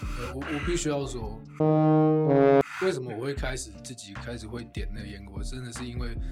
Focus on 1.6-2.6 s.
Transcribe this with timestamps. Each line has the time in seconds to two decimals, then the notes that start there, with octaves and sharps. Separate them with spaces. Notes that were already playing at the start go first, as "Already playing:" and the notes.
Already playing: D#3
2.27 C#3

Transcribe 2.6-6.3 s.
为什么我会开始自己开始会点那个烟锅，真的是因为